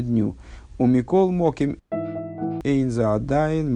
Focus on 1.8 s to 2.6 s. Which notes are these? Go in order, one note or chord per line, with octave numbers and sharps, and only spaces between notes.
G#2 E3 E5
E5
A2 E3 F#5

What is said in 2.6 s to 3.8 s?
Эйнза Адайн